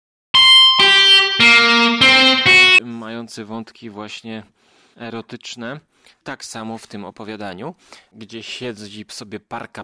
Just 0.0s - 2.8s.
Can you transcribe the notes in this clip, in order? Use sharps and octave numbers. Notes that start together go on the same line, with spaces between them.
C6
G4
A#3
C4
F#4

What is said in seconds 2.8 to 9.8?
mający wątki właśnie erotyczne. Tak samo w tym opowiadaniu, gdzie siedzi sobie parka